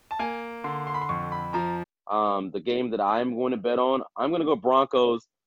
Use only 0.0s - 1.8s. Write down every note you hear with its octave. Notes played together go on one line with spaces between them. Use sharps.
A5
A#3 G#5
D3 C6
C6
B5
C6
F2 C#6
B5
F3 A#5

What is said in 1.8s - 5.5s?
um, the game that I'm going to bet on, I'm going to go Broncos